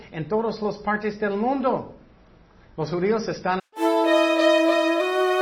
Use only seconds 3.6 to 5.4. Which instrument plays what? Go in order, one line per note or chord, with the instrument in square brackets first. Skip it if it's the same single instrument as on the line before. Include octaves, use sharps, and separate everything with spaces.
[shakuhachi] E4 [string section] A4
[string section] D#5
D#5
D#5
[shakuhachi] F#4 [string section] D#5